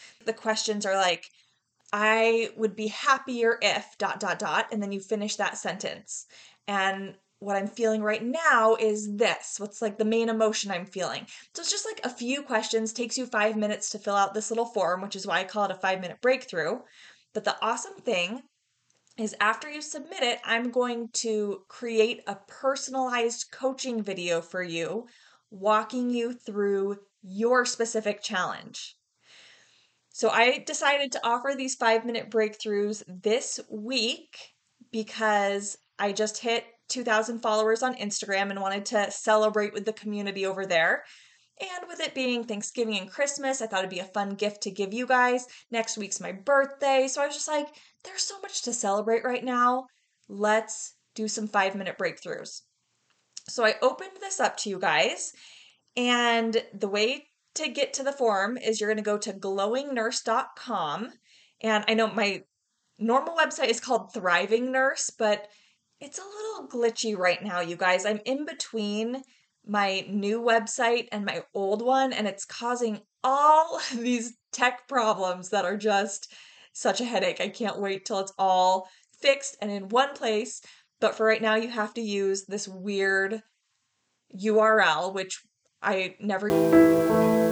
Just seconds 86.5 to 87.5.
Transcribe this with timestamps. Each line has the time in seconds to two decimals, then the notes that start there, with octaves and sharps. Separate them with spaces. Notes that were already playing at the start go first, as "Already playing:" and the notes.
Already playing: E3 A3 G4
86.73 E4
87.09 E3 A3